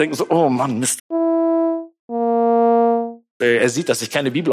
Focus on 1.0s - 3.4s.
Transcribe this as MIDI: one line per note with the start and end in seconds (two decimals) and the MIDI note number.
1.12 1.83 64
2.11 3.14 58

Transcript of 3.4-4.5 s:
ey, er sieht, dass ich keine Bibel